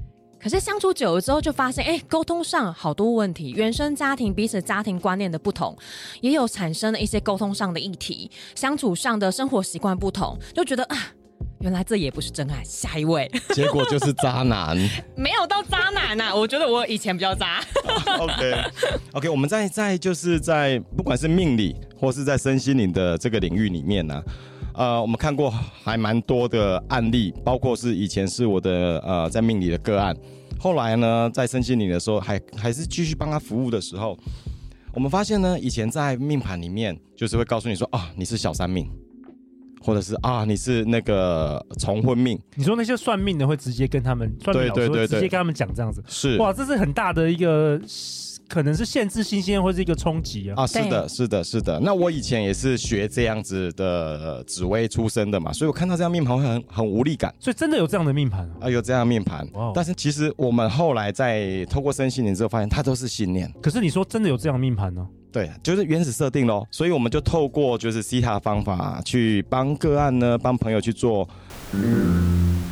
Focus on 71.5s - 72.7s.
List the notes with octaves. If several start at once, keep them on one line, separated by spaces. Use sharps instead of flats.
G2
A#2
G2
F2